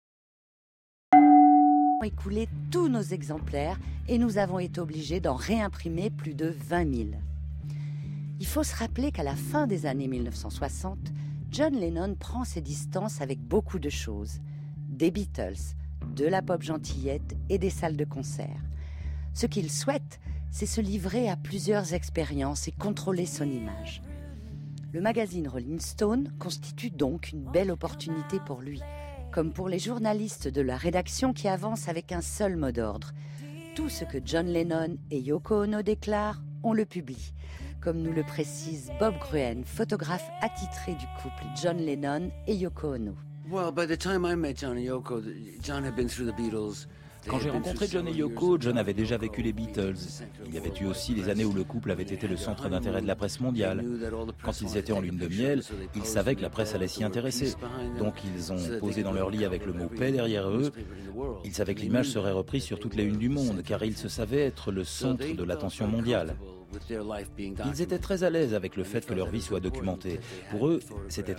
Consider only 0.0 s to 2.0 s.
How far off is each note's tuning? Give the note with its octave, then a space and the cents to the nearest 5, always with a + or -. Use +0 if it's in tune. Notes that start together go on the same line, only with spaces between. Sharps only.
D4 +0 F#5 +0